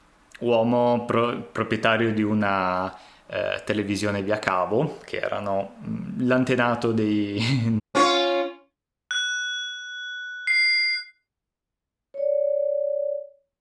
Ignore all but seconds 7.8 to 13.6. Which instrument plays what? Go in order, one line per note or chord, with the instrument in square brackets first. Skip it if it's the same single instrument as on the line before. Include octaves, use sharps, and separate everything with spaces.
[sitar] C#4 F4 C#5
[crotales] F#6
C7
[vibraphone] C#5 D5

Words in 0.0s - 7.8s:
uomo pro- proprietario di una eh, televisione via cavo, che erano mm, l'antenato dei,